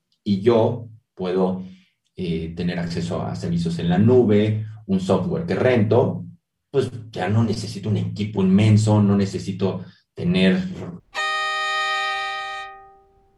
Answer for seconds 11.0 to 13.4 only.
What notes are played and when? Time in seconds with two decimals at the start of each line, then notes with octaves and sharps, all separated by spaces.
11.15 G4 D#5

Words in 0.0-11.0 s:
y yo puedo eh, tener acceso a servicios en la nube, un software que rento, pues ya no necesito un equipo inmenso, no necesito tener